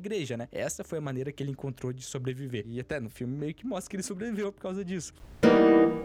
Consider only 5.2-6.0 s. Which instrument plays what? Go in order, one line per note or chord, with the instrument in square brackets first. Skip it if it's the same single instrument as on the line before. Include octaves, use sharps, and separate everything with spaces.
[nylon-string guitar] E3 G3 A#3 B3 D#4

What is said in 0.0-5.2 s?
igreja, né? Essa foi a maneira que ele encontrou de sobreviver. E até no filme meio que mostra que ele sobreviveu por causa disso.